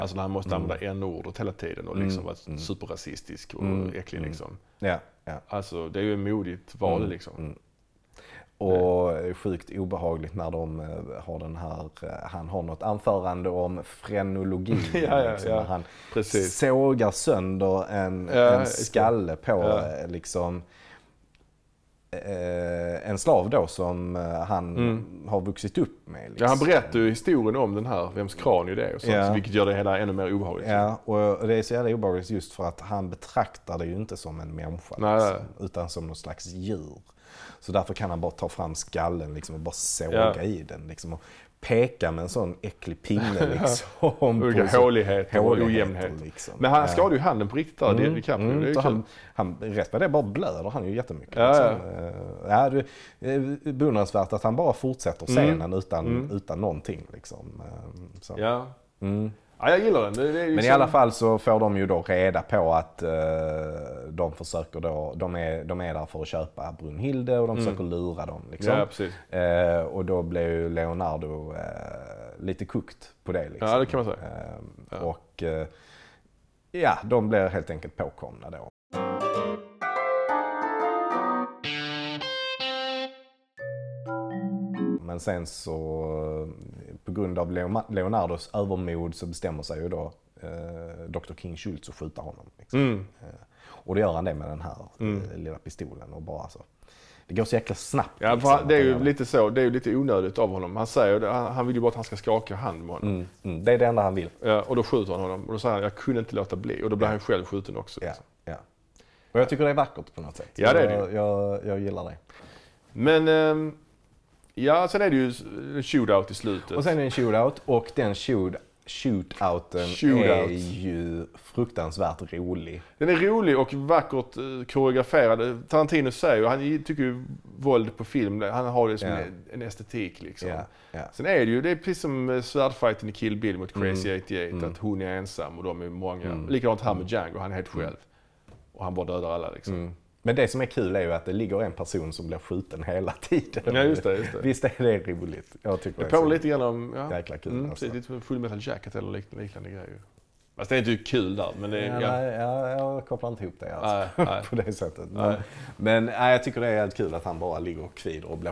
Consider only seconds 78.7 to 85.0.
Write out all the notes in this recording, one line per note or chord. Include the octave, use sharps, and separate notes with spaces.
G2 F#3 A#3 C4
E4 G4 C#5 D5 D6
F2 G#3 A#3
G4 E5 F#5
C5 E5 C6
D4 D#4 G#4 F#5
E4 A4
D#4 F4 D#5 A#5
F#3 B3 D#4 G4
D3
C5
C4
B2 C#5 A6
E4 C#5 G5 B5 F6
F#3 G3
F#3 A#3 C4 C#4 E4 G#4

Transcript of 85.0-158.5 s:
Men sen så på grund av Leo- Leonardos övermod så bestämmer sig ju då eh, Dr. King Schultz att skjuta honom. Liksom. Mm. Och det gör han det med den här eh, lilla pistolen och bara så. Det går så jäkla snabbt. Ja, liksom, det är ju lite så. Det är ju lite onödigt av honom. Han säger han, vill ju bara att han ska skaka hand med honom. Mm, mm, det är det enda han vill. Ja, och då skjuter han honom. Och då säger han, jag kunde inte låta bli. Och då blir han själv skjuten också. Ja, liksom. ja. Och jag tycker det är vackert på något sätt. Ja, det är det jag, jag, jag gillar det. Men, ehm, ja, sen är det ju en shootout i slutet. Och sen är det en shootout och den shoot, shootouten Shootout. är ju fruktansvärt rolig. Den är rolig och vackert eh, koreograferad. Tarantino säger ju, han tycker ju våld på film, han har det som Ja. en, estetik liksom. Ja, ja. Sen är det ju, det är precis som eh, svärdfighten i Kill Bill mot Crazy Mm. 88, att hon är ensam och de är många. Likadant här med Django, han är helt själv. Och han bara dödar alla liksom. Mm. Men det som är kul är ju att det ligger en person som blir skjuten hela tiden. Ja, just det, just det. Visst är det roligt? Jag tycker Det är påminner lite grann om, ja, Jäkla kul, mm, alltså. lite Full Metal Jacket eller liknande, liknande grejer. Fast det är inte kul där, men det är... Ja, Ja, nej, jag, jag kopplar inte ihop det alltså, Nej, nej. på det sättet. Men, men nej, jag tycker det är kul att han bara ligger och kvider och blir